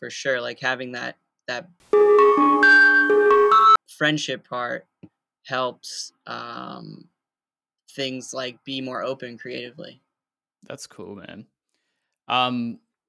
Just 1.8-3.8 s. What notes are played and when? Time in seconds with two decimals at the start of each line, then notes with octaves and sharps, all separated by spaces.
1.93 G#4
2.19 C#6
2.37 D4
2.63 G6
3.10 G#4
3.31 C#6
3.52 E6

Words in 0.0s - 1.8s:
for sure like having that that